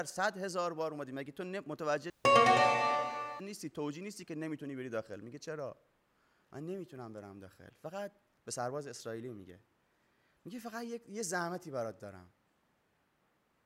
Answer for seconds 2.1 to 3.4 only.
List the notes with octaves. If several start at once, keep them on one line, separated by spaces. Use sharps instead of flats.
C#5
A#3
F#4
D4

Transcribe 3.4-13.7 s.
نیستی؟ توجی نیستی که نمی‌تونی بری داخل. میگه چرا؟ من نمی‌تونم برم داخل. فقط به سرباز اسرائیلی میگه. میگه فقط یه زحمتی برات دارم.